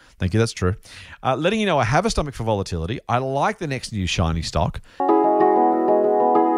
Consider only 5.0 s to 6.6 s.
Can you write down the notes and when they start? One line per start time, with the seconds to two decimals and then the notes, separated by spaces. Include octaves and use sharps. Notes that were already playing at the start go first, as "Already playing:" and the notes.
Already playing: C#4 F#4
5.08 E4 G#4
5.24 G#3
5.40 G#3 F#4
5.56 B3
5.72 E4
5.88 G#3
6.04 G#3
6.20 B3
6.35 E4 G#4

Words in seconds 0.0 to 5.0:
Thank you, that's true. Uh, letting you know I have a stomach for volatility. I like the next new shiny stock.